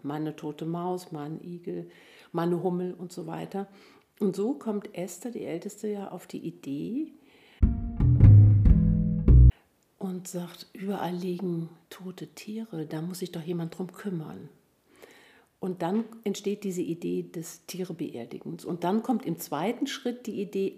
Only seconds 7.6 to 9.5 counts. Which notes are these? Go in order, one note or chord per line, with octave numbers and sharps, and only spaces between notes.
A#3
E1
G#2 B3
E3 G#3
B1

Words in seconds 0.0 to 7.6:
Mal eine tote Maus, mal Igel, mal eine Hummel und so weiter. Und so kommt Esther, die Älteste, ja auf die Idee